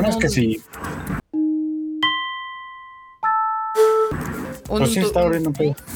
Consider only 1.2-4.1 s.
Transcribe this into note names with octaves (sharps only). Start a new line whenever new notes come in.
D#4
C6 B6 G7
A5 E6 A6
A4